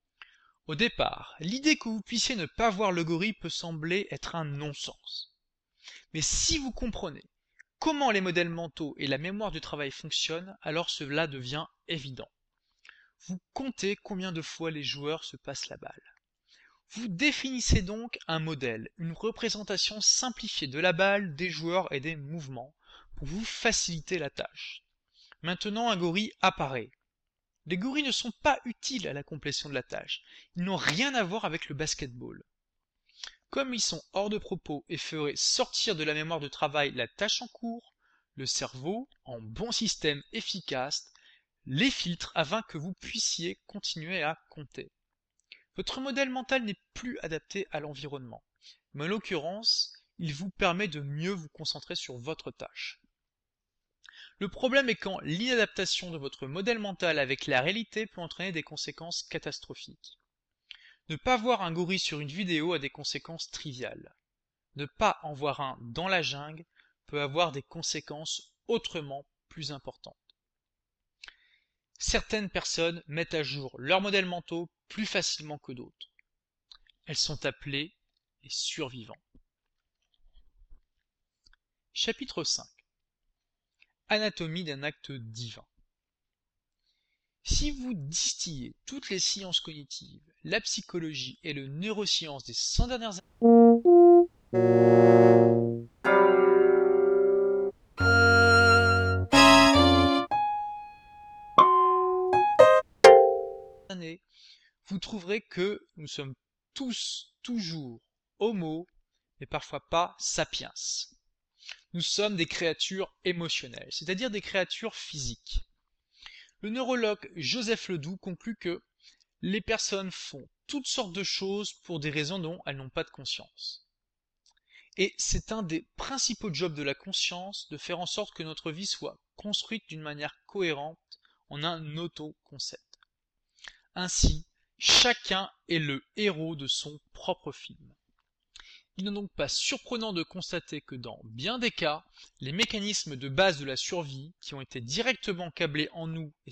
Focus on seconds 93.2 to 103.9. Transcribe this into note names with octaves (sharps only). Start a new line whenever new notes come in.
A#3
F4
A#2 F#3
C3 F#3 G3 F5
F#2 A#3 F6
F1 C#4 E5 A#5 C6 D#6 G#6
F2 F4 D5
G#5
F#4 C6
G#5
C5 D#5
G4 A4 A#4 C5 F5 G5